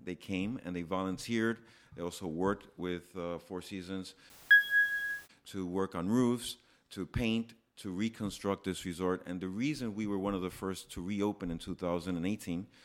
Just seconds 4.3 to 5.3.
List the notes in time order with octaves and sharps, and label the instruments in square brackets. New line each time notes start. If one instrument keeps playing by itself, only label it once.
[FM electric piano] G#6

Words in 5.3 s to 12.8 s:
to work on roofs, to paint, to reconstruct this resort. And the reason we were one of the first to reopen in 2018